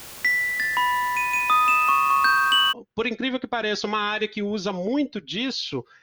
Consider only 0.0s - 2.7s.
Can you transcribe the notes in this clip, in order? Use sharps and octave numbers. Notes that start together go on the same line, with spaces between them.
B6
A6
B5
D#7
D#7
D#6
E7
C#6
C#6
G6
F#7